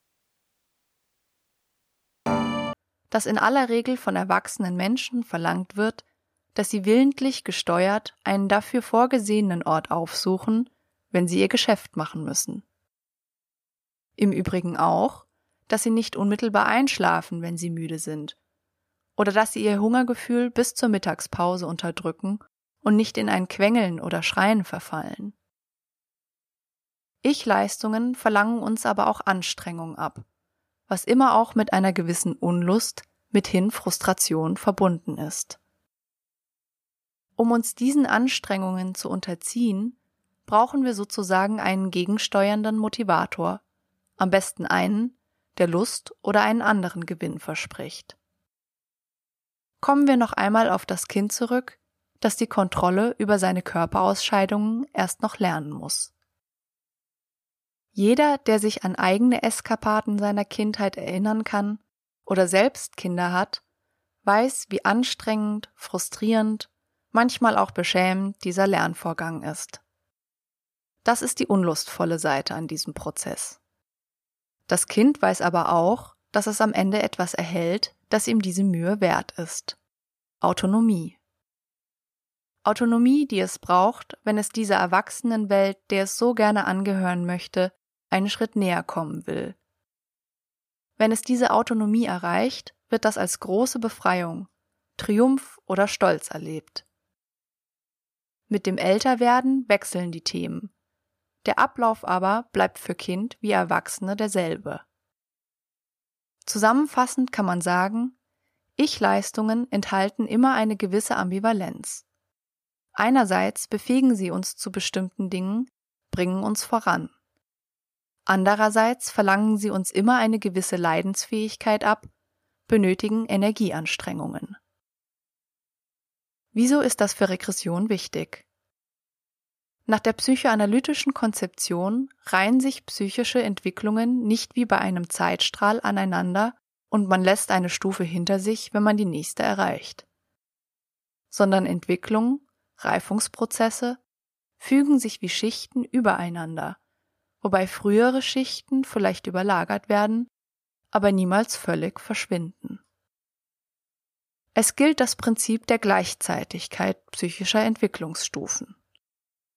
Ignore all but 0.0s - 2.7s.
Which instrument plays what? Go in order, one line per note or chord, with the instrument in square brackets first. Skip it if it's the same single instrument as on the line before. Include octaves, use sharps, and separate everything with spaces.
[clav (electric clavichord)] D2 G2 [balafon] A#3 [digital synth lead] D5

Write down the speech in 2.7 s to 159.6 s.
dass in aller Regel von erwachsenen Menschen verlangt wird, dass sie willentlich gesteuert einen dafür vorgesehenen Ort aufsuchen, wenn sie ihr Geschäft machen müssen. Im Übrigen auch, dass sie nicht unmittelbar einschlafen, wenn sie müde sind, oder dass sie ihr Hungergefühl bis zur Mittagspause unterdrücken und nicht in ein Quengeln oder Schreien verfallen. Ich-Leistungen verlangen uns aber auch Anstrengung ab, was immer auch mit einer gewissen Unlust, mithin Frustration verbunden ist. Um uns diesen Anstrengungen zu unterziehen, brauchen wir sozusagen einen gegensteuernden Motivator, am besten einen, der Lust oder einen anderen Gewinn verspricht. Kommen wir noch einmal auf das Kind zurück, das die Kontrolle über seine Körperausscheidungen erst noch lernen muss. Jeder, der sich an eigene Eskapaden seiner Kindheit erinnern kann oder selbst Kinder hat, weiß, wie anstrengend, frustrierend, manchmal auch beschämend dieser Lernvorgang ist. Das ist die unlustvolle Seite an diesem Prozess. Das Kind weiß aber auch, dass es am Ende etwas erhält, das ihm diese Mühe wert ist. Autonomie. Autonomie, die es braucht, wenn es dieser Erwachsenenwelt, der es so gerne angehören möchte, einen Schritt näher kommen will. Wenn es diese Autonomie erreicht, wird das als große Befreiung, Triumph oder Stolz erlebt. Mit dem Älterwerden wechseln die Themen. Der Ablauf aber bleibt für Kind wie Erwachsene derselbe. Zusammenfassend kann man sagen, Ich-Leistungen enthalten immer eine gewisse Ambivalenz. Einerseits befähigen sie uns zu bestimmten Dingen, bringen uns voran. Andererseits verlangen sie uns immer eine gewisse Leidensfähigkeit ab, benötigen Energieanstrengungen. Wieso ist das für Regression wichtig? Nach der psychoanalytischen Konzeption reihen sich psychische Entwicklungen nicht wie bei einem Zeitstrahl aneinander und man lässt eine Stufe hinter sich, wenn man die nächste erreicht, sondern Entwicklung, Reifungsprozesse fügen sich wie Schichten übereinander, wobei frühere Schichten vielleicht überlagert werden, aber niemals völlig verschwinden. Es gilt das Prinzip der Gleichzeitigkeit psychischer Entwicklungsstufen.